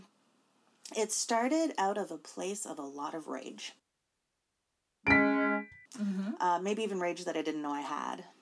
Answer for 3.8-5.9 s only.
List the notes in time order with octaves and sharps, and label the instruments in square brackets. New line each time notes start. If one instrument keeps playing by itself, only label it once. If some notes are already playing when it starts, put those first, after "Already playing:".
[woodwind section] G#3 C#4 [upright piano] B6 D7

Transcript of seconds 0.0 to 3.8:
It started out of a place of a lot of rage.